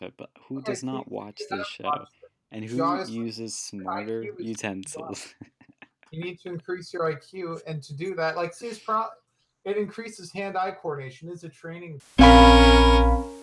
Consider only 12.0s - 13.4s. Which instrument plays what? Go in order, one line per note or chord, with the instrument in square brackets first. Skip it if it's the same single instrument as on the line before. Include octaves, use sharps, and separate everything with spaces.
[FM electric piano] A#1 F5 B5 [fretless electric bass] C4 [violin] C#4 A#4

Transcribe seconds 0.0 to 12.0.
it, but who Okay, does not watch this show? watch. And who uses smarter utensils? You need to increase your IQ, and to do that, like, see, pro- it increases hand-eye coordination. It's a training